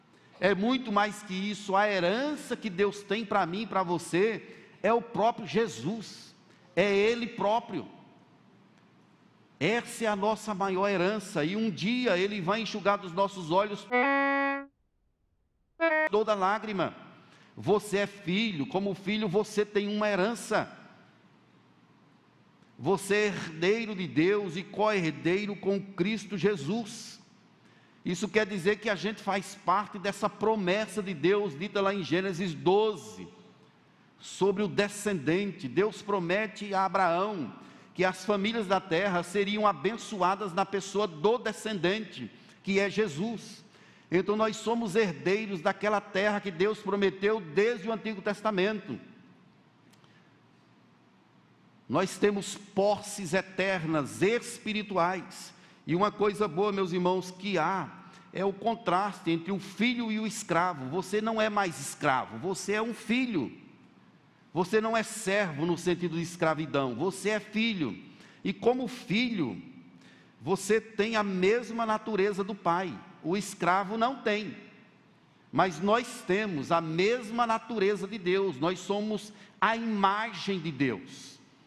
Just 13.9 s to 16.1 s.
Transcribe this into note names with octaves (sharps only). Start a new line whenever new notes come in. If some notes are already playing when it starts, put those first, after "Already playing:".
B3
C#4
E4
D#4